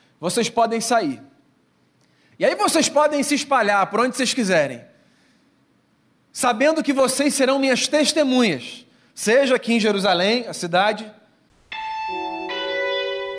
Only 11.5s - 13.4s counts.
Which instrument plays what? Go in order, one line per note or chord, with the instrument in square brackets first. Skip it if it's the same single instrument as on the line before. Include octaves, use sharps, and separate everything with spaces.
[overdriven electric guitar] A5
[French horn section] F#3 E4 F#4
[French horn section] G4 C#5 [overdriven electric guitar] B4